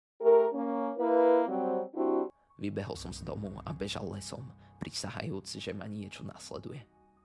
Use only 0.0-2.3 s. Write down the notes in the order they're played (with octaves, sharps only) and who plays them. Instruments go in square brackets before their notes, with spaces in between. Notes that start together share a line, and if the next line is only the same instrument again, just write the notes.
[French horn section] A3 G4 A#4
A#3 C#4
A#3 E4 B4
F#3 G3 C4
G3 C4 D4 E4 F#4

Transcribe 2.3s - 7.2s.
Vybehol som z domu a bežal lesom, prisahajúc, že ma niečo nasleduje.